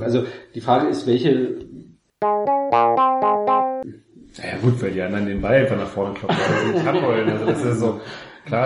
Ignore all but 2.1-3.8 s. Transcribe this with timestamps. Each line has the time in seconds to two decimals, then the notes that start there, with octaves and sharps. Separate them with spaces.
2.22 G#3
2.47 C#4
2.72 A#2
2.97 C4
3.22 G#3
3.47 C4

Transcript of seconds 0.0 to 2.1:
Also die Frage ist, welche,